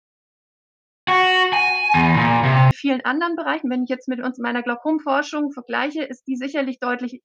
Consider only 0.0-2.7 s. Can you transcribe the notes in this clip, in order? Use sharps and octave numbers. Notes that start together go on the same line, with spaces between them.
F#4
G#5
E2
A#2
C3